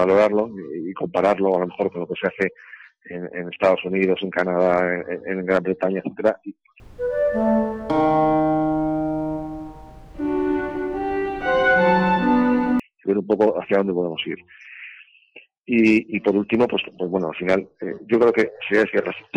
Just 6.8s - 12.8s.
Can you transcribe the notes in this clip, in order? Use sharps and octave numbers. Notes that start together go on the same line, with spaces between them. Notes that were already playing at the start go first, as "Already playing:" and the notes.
B4
D5
A3
D#3
D4 F#4
G4
C5 F#5
F#3 A5
B3 D4